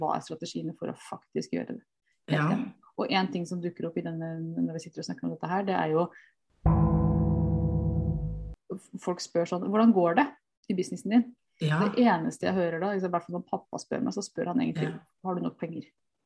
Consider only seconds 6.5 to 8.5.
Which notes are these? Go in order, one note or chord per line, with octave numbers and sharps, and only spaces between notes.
G#1 D2 E3